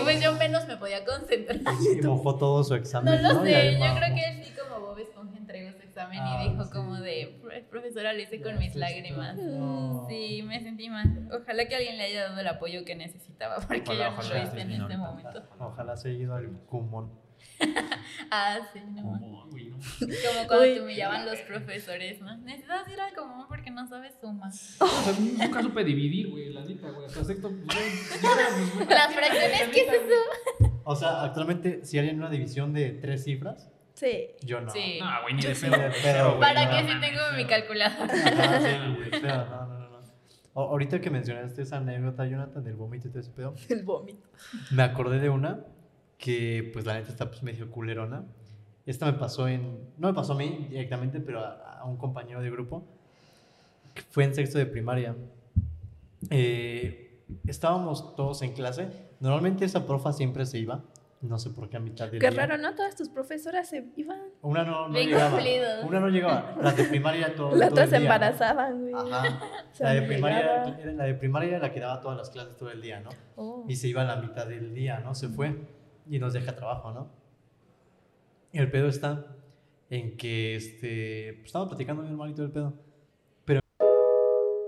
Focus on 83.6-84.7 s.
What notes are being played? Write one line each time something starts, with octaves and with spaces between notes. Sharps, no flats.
G#4 B4 D#5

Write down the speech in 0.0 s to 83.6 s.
pues yo menos me podía concentrar. Y mojó todo su No examen. lo Y sé, yo creo que él sí como Bob Esponja entregó su examen Ah, y dijo sí. como de, "Pro- profesora, lo hice con mis lágrimas. No. Sí, me sentí mal. Ojalá que alguien le haya dado el apoyo que necesitaba, porque Ojalá, yo no lo hice en este momento. Ojalá se haya ido al Kumon. Ah, sí, no. Como, güey, no. Como cuando Uy. te humillaban los profesores, ¿no? Necesitas ir al común porque no sabes suma. O sea, nunca supe dividir, güey, la neta, güey. Hasta sexto, güey. Las fracciones, ¿qué es eso? O sea, actualmente, si hay una división de tres cifras, sí. yo no. Sí. No, güey, ni de pedo. de pedo, güey, Para no que sí mames, tengo mi calculadora. Ajá, sí, güey. no, no, no, no. O- ahorita que mencionaste esa anécdota, Jonathan, del vómito y todo ese pedo, El vómito. me acordé de una que, pues, la neta está pues, medio culerona. Esta me pasó en. No me pasó a mí directamente, pero a, a un compañero de grupo. que Fue en sexto de primaria. Eh, estábamos todos en clase. Normalmente esa profa siempre se iba. No sé por qué a mitad del Qué día. raro, ¿no? Todas tus profesoras se iban. Una no, no Bien llegaba. cumplidos. Una no llegaba. Las de primaria todo, Las otras se embarazaban, güey. Ajá. La de, primaria, la de primaria la que daba todas las clases todo el día, ¿no? Oh. Y se iba a la mitad del día, ¿no? Se fue y nos deja trabajo, ¿no? Y el pedo está en que, este, pues, estaba platicando bien malito el pedo, pero